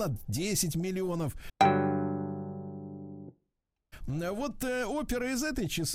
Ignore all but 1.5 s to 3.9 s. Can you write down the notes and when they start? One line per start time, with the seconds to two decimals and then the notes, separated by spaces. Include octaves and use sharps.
1.61 G2 D3 F#3 G5